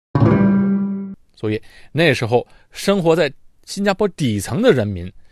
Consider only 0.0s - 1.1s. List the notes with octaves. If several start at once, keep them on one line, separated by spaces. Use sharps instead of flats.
C#3
A2
E3
G3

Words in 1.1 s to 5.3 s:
所以那时候生活在新加坡底层的人民